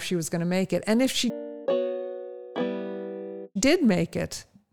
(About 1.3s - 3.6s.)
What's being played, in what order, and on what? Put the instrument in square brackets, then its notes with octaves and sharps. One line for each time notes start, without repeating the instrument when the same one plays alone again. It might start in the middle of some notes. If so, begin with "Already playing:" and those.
Already playing: [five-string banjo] A#3 D4
B3 F#4 C#5
G3 B3 E4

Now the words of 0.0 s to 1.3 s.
she was going to make it. And if she